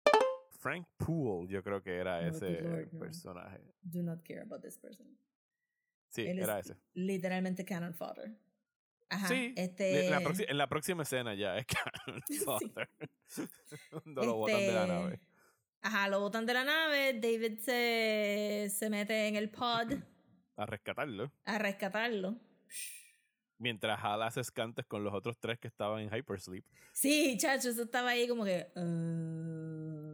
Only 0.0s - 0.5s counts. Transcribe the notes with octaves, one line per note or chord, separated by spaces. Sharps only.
D5
A4
C5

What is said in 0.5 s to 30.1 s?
Frank Poole, yo creo que era Oh, ese good lord, no. personaje. do not care about this person. Sí, Él era es ese. literalmente canon fodder. Ajá. Sí, este, en la, proxi- en la próxima escena ya es Canon. Cuando lo botan de la Este, nave. Ajá, lo botan de la nave. David se, se mete en el pod A rescatarlo. a rescatarlo. Mientras Hal hace escantes con los otros tres que estaban en Hypersleep. Sí, chacho, eso estaba ahí como que. uh,